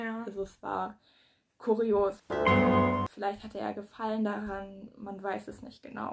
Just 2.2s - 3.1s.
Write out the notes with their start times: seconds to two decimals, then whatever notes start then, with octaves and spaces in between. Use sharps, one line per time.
2.30 D2 F4 E5
2.46 G2 F#3 B3 C6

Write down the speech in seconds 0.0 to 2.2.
Ja. Also es war kurios.